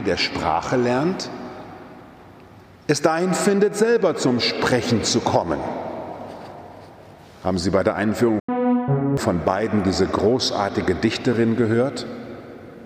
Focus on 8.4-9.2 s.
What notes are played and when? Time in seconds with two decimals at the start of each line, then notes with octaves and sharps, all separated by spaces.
8.48 B3
8.88 C#3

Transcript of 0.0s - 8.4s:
der Sprache lernt, es dahin findet, selber zum Sprechen zu kommen. Haben Sie bei der Einführung